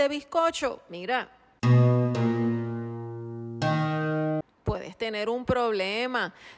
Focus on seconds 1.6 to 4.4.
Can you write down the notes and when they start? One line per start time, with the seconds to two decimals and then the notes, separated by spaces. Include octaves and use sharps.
1.63 B2
2.15 A#2
3.62 D#3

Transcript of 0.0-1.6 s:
de bizcocho, mira,